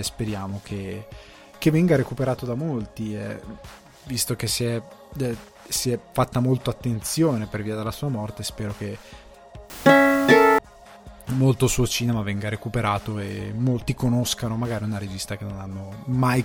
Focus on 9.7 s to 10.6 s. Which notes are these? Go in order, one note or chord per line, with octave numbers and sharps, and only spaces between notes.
C#4 E5
A4 A#4 E5 A5